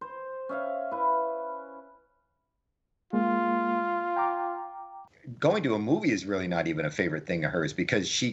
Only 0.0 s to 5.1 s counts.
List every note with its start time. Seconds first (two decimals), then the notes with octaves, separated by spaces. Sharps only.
0.01 C5
0.49 C#4 E5 F5
0.91 E4 B4
3.13 G#3 A#3 F4
4.16 G5 A#5 D6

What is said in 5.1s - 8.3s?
going to a movie is really not even a favorite thing of hers because she